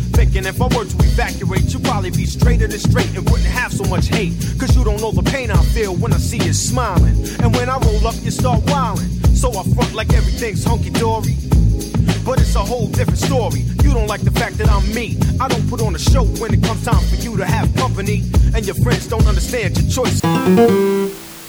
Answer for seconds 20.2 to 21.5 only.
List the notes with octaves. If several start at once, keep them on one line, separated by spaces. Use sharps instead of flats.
E3
C4
F#3
A#3
G3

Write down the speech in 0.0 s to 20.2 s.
Thinking if I were to evacuate, you'd probably be straighter than straight and wouldn't have so much hate. Cause you don't know the pain I feel when I see you smiling. And when I roll up, you start wilding. So I front like everything's hunky dory. But it's a whole different story. You don't like the fact that I'm me. I don't put on a show when it comes time for you to have company. And your friends don't understand your choice